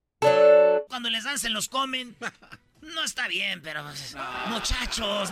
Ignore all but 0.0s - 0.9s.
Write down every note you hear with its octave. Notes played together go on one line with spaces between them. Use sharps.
F#3 D4 A4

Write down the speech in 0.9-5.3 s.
cuando les dan se los comen. No está bien, pero... Pues, muchachos,